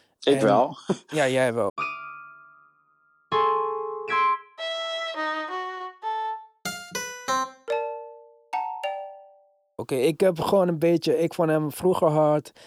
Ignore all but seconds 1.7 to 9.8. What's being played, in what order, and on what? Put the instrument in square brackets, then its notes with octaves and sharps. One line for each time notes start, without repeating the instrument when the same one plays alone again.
[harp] D6 D#6 F6 D#7
G#4 A4 G#5 C6 C#6
C6 E6 G#6 B6 D7 E7
[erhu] E5
D#4
F#4
A4
[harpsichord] F5
B4
C4
[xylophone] A#4 D5 A5
F#5 A5 A#5
D5 G5 F7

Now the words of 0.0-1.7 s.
Ik en- wel. Ja, jij wel.